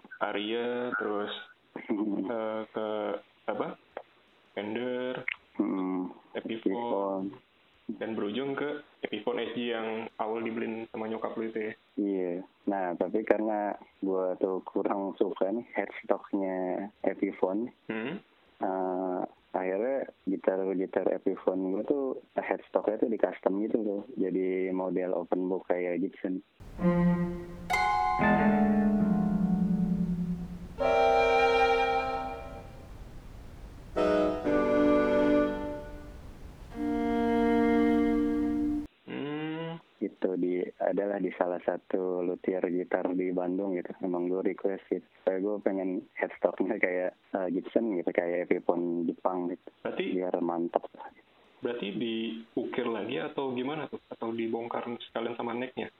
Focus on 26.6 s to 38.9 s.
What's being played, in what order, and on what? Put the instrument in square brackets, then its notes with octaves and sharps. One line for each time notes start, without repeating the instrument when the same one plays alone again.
[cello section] F3
[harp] F#4 G#5 [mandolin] F#5 C6
[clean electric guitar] E2 G#3 A5 [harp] A#3 F4
[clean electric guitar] D3 G#3 A3
[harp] F3 F#3 C4
[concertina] C4 [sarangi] A#4 [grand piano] C#5 D5 E5 [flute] G5
[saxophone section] F#3 G#3 D#4 B4 E5
B2 D3 G3 D4
[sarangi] A#3 [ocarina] D4